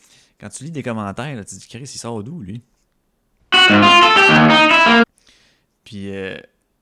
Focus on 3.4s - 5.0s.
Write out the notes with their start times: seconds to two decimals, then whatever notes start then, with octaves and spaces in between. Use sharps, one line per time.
3.54 F#4
3.70 G#2
3.82 F4
4.03 A4
4.17 G4
4.29 D#2
4.50 D#4
4.71 E4
4.86 A#3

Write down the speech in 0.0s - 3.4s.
quand tu lis des commentaires, tu dis, Chris, il sort d'où, lui?